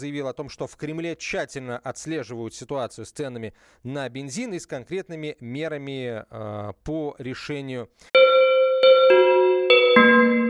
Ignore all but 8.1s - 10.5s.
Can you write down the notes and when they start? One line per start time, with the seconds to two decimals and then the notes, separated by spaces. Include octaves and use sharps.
8.15 C5
8.83 C5
9.10 F#4
9.70 B4
9.96 A#3